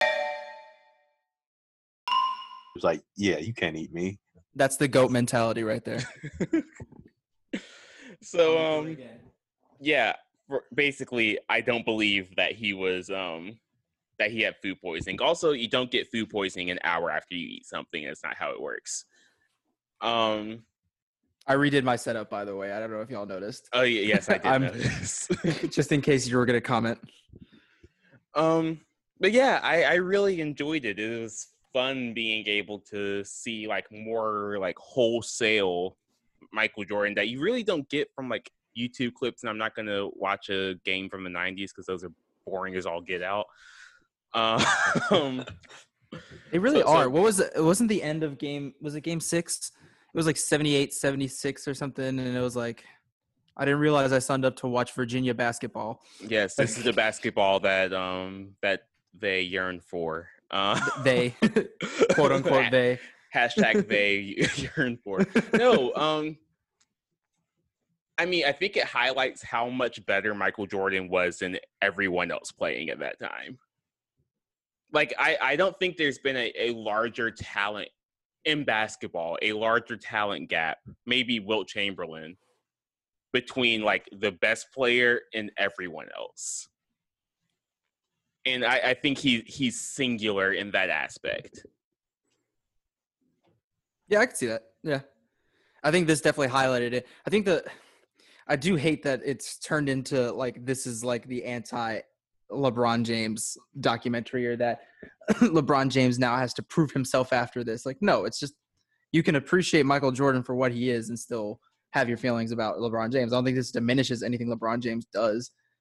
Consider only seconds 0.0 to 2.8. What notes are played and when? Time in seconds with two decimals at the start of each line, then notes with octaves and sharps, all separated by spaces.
0.01 D5 D#5 F#5 A5 A#6 D7
2.08 B5 C6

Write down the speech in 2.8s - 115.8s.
Was like, "Yeah, you can't eat me." That's the goat mentality right there. so um, yeah, for- basically, I don't believe that he was um that he had food poisoning. Also, you don't get food poisoning an hour after you eat something. That's not how it works. Um. I redid my setup, by the way. I don't know if y'all noticed. Oh yeah, yes, I did. Just in case you were going to comment. Um, but yeah, I, I really enjoyed it. It was fun being able to see like more like wholesale Michael Jordan that you really don't get from like YouTube clips. And I'm not gonna watch a game from the '90s because those are boring as all get out. Um, They really So- so- are. what was it? It wasn't the end of game. Was it game six? It was like 78, 76 or something. And it was like, I didn't realize I signed up to watch Virginia basketball. yes, this is the basketball that um that they yearn for. Uh, They, quote unquote, they. hashtag they yearn for. No, um, I mean, I think it highlights how much better Michael Jordan was than everyone else playing at that time. Like, I, I don't think there's been a, a larger talent in basketball, a larger talent gap, maybe Wilt Chamberlain, between like the best player and everyone else. And I, I think he he's singular in that aspect. Yeah, I can see that. Yeah. I think this definitely highlighted it. I think that I do hate that it's turned into like this is like the anti LeBron James documentary or that LeBron James now has to prove himself after this. Like, no, it's just you can appreciate Michael Jordan for what he is and still have your feelings about LeBron James. I don't think this diminishes anything LeBron James does.